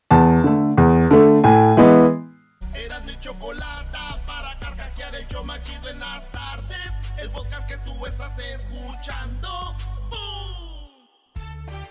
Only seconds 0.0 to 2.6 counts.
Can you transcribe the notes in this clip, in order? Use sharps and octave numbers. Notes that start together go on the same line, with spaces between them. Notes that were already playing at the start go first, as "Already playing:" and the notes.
E2 A5
D3 A3
E2
D3 A3
A2 G#5
E3 G#3 B3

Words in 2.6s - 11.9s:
Erasmo y chocolata para carcajear el show más chido en las tardes. El podcast que tú estás escuchando. ¡Bum!